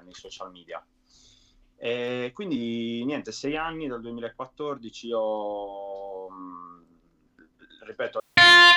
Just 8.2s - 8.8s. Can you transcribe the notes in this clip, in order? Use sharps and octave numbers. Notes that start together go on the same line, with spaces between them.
F4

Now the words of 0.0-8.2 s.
nei social media. E quindi niente, sei anni dal 2014 ho, mh, ripeto,